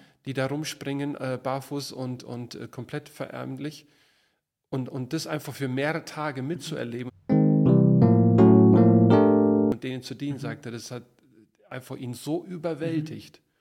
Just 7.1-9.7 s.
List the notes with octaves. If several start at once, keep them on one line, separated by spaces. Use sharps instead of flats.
D#3 G#3 C4
C3 E3 G3
A2 F3 A#3
A2 F#3 A3 C#4 F#4
A2 F3 A#3
A3 D4 G4 A#4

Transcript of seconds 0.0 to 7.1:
die da rumspringen, äh, barfuß und, und äh, komplett verärmlich. Und, und das einfach für mehrere Tage mitzuerleben mhm.